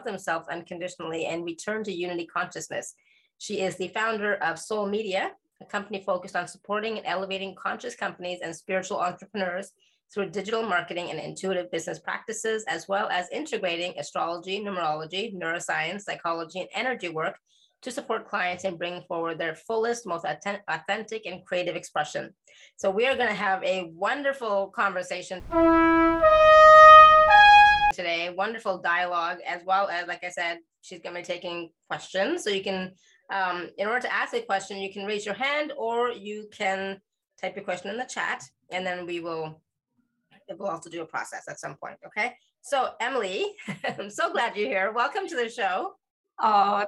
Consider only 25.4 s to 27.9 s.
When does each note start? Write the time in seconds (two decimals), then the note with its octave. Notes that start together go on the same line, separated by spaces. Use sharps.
25.52 E4
26.23 D#5
27.29 G#5